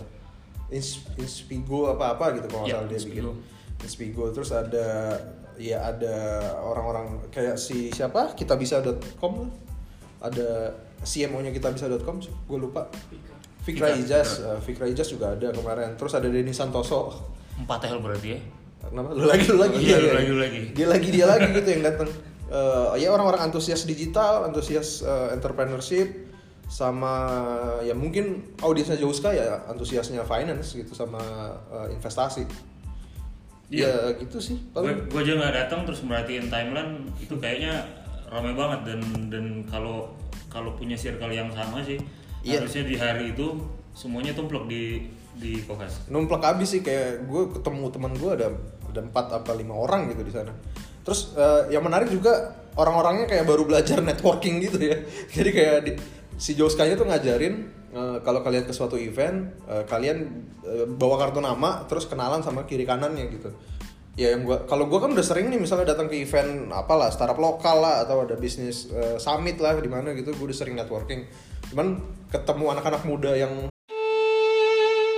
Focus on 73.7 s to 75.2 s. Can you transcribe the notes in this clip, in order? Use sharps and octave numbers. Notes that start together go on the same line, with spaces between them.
A4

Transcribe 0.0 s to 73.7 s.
Ins- Inspigo apa apa gitu kalau Ya, salah dia bikin. Inspigo. Inspigo. Terus ada ya ada orang-orang kayak si siapa kita bisa.com lah ada CMO-nya kita bisa.com gue lupa Fikra Ijaz, eh, Fikra Ijaz juga ada kemarin. Terus ada Denny Santoso. Empat L berarti ya. Kenapa? Lu lagi, lu lagi. Oh, iya, lu lagi, lu lagi. Dia lagi, dia lagi gitu yang datang. Eh, ya orang-orang antusias digital, antusias eh, entrepreneurship, sama ya mungkin audiensnya Jauska ya antusiasnya finance gitu sama eh, investasi. Ya gitu sih. Gue Paling gue aja nggak datang terus merhatiin timeline itu kayaknya ramai banget dan dan kalau kalau punya circle yang sama sih Iya. harusnya di hari itu semuanya tumplek di di Kokas. numplek abis sih kayak gue ketemu teman gue ada ada empat apa lima orang gitu di sana terus eh, yang menarik juga orang-orangnya kayak baru belajar networking gitu ya jadi kayak di, si Joskanya tuh ngajarin eh, kalau kalian ke suatu event eh, kalian eh, bawa kartu nama terus kenalan sama kiri kanannya gitu. Ya yang gua kalau gua kan udah sering nih misalnya datang ke event apalah startup lokal lah atau ada bisnis eh, summit lah di mana gitu gue udah sering networking. Cuman ketemu anak-anak muda yang